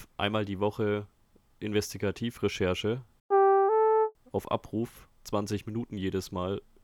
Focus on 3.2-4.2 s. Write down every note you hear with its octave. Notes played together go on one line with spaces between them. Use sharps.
G4
A4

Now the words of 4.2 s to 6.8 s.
auf Abruf 20 Minuten jedes Mal,